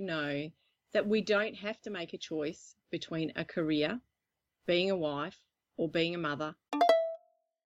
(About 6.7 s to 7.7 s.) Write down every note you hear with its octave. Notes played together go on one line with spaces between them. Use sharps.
D4
F5
E5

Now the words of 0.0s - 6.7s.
know that we don't have to make a choice between a career, being a wife, or being a mother,